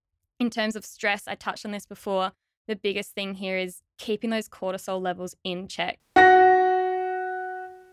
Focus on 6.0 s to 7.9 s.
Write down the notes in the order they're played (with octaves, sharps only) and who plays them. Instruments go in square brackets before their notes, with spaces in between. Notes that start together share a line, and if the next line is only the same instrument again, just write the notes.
[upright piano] F#4 A#6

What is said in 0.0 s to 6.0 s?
In terms of stress, I touched on this before. The biggest thing here is keeping those cortisol levels in check.